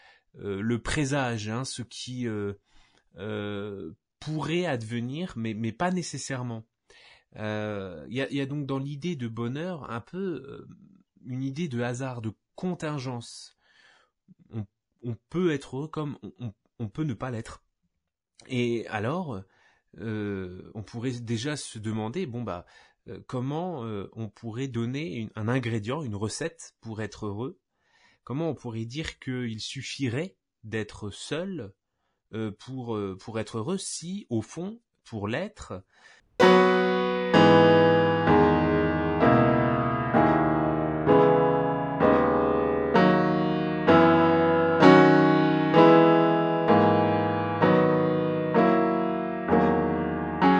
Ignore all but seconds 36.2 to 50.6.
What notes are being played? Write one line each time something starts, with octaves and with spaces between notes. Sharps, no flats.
F#3 B3 F#4 B4
G#2 E3 B3
E2 D#3 G#3
C#2 B2 A#3 E4
D#2 D#3 A#3 E4 G#4
C#3 E3 G#3 B3 E4
D#2 C#3 G#3 B3 D#4
D#3 F#3 A#3
F#2 E3 B3 E4
D#3 F#3 C#4 F#4
E3 G#3 B3 E4
G#2 E3 A#3
D#3 F#3 B3 D#4
F#3 A#3 E4
E2 D#3 F#3 A#3
F#3 C#4 G#4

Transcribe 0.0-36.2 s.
le présage, hein, ce qui pourrait advenir, mais, mais pas nécessairement. Il y, a, donc dans l'idée de bonheur un peu une idée de hasard, de contingence. On, peut être heureux comme on, peut ne pas l'être. Et alors, euh, on pourrait déjà se demander, bon bah, euh, comment euh, on pourrait donner un ingrédient, une recette pour être heureux? Comment on pourrait dire qu'il suffirait d'être seul pour pour être heureux si, au fond, pour l'être,